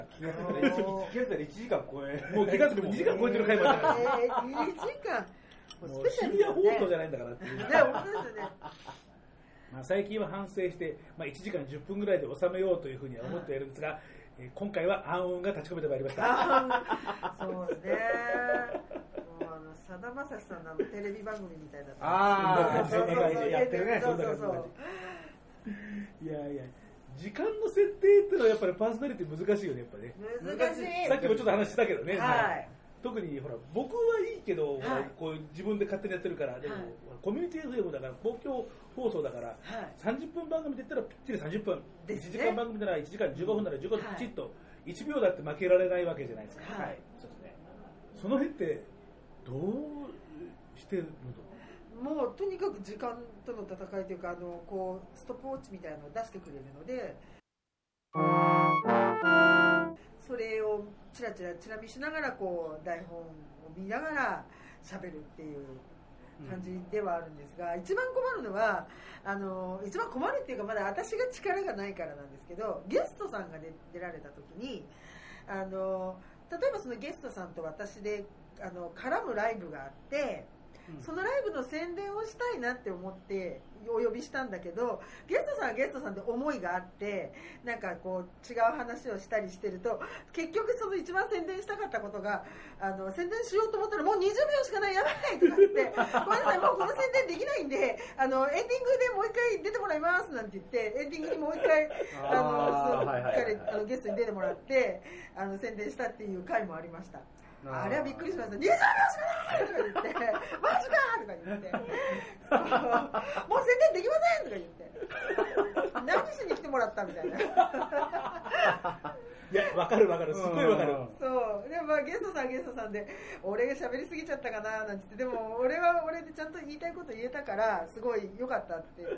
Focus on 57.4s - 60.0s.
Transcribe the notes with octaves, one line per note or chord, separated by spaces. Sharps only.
D#3 F3 C#6
A#2 G3 A4
D2 F3 E4 F6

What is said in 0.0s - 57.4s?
気がついたら1気がついたら1時間超え。もう気がつくと2時間超えてる回もあったから。えー、2時間 ももううスペシャシビア放送じゃないんだからっていう。ね本当ですよね まあ、最近は反省して、まあ、1時間10分ぐらいで収めようというふうには思っているんですが、えー今回は暗雲が立ち込めてまいりました。そうですね。もうあのさだまさしさんのあのテレビ番組みたいなあー。そうそうそう。そんな感じでやってるね。そうそうそう。いやいや、時間の設定っていうのはやっぱりパーソナリティ難しいよね、やっぱね。難しい。さっきもちょっと話したけどね。はい特にほら僕はいいけど、はい。こう自分で勝手にやってるから、でも、はい。コミュニティ FM だから公共放送だから、はい。30分番組で言ったらぴっちり30分、ね。1時間番組なら1時間15分なら15分はい。きちっと、1秒だって負けられないわけじゃないですか、はい。はい。そうですね。その辺ってどうしてるのもうとにかく時間との戦いというかあのこうストップウォッチみたいなのを出してくれるので